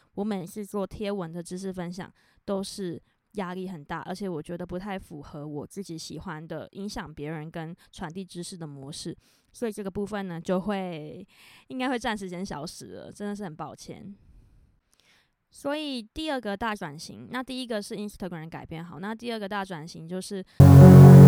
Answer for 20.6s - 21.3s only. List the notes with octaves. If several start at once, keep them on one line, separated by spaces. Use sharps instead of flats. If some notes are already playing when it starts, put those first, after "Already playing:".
Already playing: F#2 C#3
F#3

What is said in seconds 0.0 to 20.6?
我每次做贴文的知识分享都是压力很大，而且我觉得不太符合我自己喜欢的影响别人跟传递知识的模式，所以这个部分呢，就会应该会暂时间消失了，真的是很抱歉。所以第二个大转型，那第一个是 Instagram 改变好，那第二个大转型就是